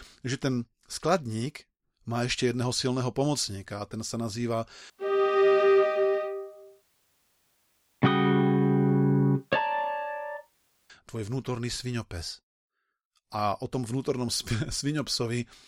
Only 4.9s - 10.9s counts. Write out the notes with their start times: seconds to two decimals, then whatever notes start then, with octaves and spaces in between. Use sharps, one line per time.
5.04 G4 D#5
8.03 C#3 G3 F#4 G5 D#6
9.53 C#5 D5 A5 A#5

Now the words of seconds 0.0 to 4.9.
že ten skladník má ešte jedného silného pomocníka a ten sa nazýva